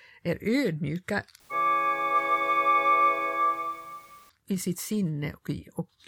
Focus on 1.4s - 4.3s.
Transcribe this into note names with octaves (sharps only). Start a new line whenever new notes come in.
C#3 E3 G#5 C#6 D6